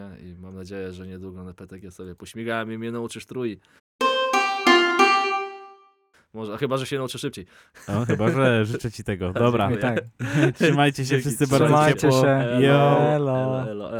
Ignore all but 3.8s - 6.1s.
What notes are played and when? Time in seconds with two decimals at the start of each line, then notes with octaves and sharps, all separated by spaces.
4.01 C5
4.33 G4
4.67 F4
4.99 G4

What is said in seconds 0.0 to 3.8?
I mam nadzieję, że niedługo na PTG sobie pośmigałem i mnie nauczysz trój.